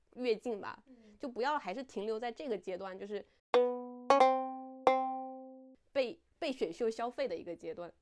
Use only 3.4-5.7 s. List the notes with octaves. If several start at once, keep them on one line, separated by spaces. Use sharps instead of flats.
B3
C#4
C4
C4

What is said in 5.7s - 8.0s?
被被选秀消费的一个阶段。